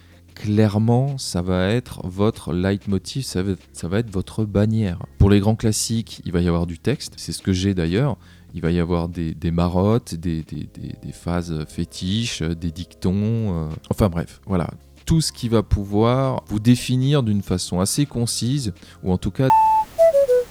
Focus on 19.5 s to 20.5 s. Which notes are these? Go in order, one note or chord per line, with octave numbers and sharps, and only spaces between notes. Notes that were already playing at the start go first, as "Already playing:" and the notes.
Already playing: A5
E5
C#5
B4